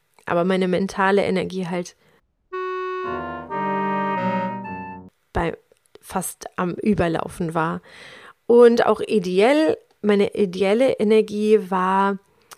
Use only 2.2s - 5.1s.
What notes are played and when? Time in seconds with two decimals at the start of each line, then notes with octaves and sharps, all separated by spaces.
2.53 F#4
3.03 E2 D#3 F4
3.51 D3 G3 D#4 G4
4.17 B2 F#3 G3
4.64 F#2 A5